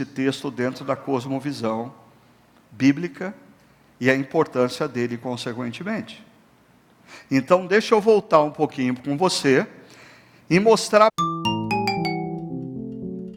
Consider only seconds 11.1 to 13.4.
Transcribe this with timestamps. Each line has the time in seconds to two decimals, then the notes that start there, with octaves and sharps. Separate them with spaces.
11.18 E3 D6
11.45 A2 A#5
11.71 G3 G#5
11.87 G5
11.97 E3
12.05 F#5
12.23 F3
12.49 C3
12.76 A3
13.02 F#3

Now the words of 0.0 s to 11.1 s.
texto dentro da cosmovisão bíblica e a importância dele consequentemente. Então, deixa eu voltar um pouquinho com você e mostrar